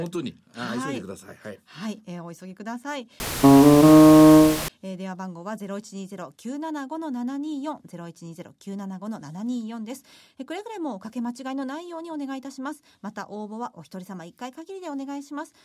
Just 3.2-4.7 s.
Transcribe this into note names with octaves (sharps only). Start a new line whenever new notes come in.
C#3
D3
D#3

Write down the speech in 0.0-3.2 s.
本当に？あ、急いでください。はい。はい、えー、お急ぎください。